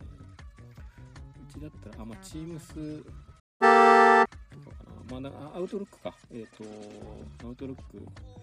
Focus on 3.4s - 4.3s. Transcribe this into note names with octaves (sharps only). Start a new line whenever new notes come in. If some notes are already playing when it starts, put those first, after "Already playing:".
A#3 G4 A4 A5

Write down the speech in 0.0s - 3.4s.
ちだったら、あ、まあ、Teams